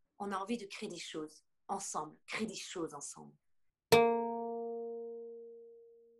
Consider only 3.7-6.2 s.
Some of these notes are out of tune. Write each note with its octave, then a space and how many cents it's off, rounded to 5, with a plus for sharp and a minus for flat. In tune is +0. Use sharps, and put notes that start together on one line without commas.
A#3 -5